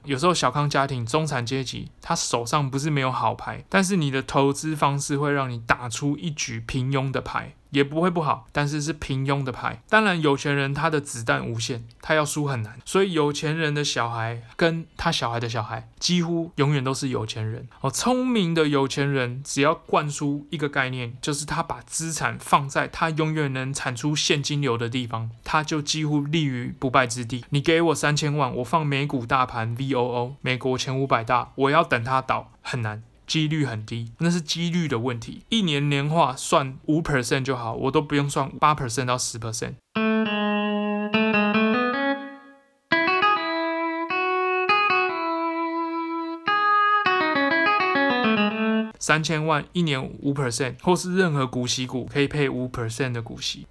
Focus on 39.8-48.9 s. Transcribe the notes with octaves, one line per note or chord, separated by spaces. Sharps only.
A3
G#3
A3
G#3
A3
B3
C#4
E4
F#4
G#4
E4
F#4
G#4
F#4
E4
G#4
F#4
D#4
C#4
E4
G#4
F#4
C#4
B3
A3
G#3
A3